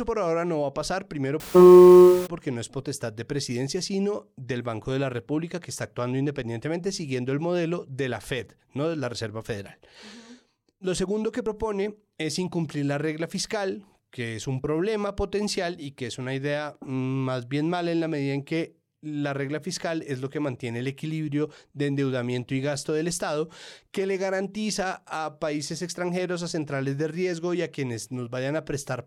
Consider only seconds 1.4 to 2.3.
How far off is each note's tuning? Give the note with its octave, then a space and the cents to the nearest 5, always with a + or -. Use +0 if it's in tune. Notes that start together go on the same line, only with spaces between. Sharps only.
F#3 -45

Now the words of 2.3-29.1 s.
porque no es potestad de presidencia, sino del Banco de la República que está actuando independientemente siguiendo el modelo de la Fed, no de la Reserva Federal. Lo segundo que propone es incumplir la regla fiscal, que es un problema potencial y que es una idea mm, más bien mala en la medida en que la regla fiscal es lo que mantiene el equilibrio de endeudamiento y gasto del Estado, que le garantiza a países extranjeros, a centrales de riesgo y a quienes nos vayan a prestar